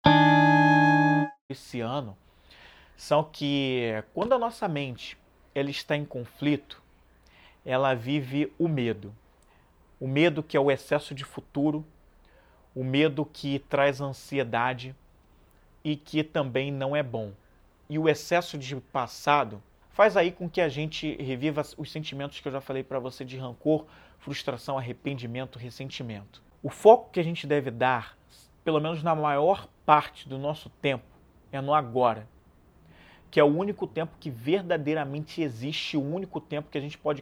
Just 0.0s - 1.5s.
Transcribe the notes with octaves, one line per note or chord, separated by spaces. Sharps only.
D#3 D4 G#5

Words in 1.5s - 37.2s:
esse ano, são que quando a nossa mente ela está em conflito, ela vive o medo. O medo que é o excesso de futuro, o medo que traz ansiedade e que também não é bom. E o excesso de passado faz aí com que a gente reviva os sentimentos que eu já falei para você de rancor, frustração, arrependimento, ressentimento. O foco que a gente deve dar, pelo menos na maior parte do nosso tempo, é no agora, que é o único tempo que verdadeiramente existe, o único tempo que a gente pode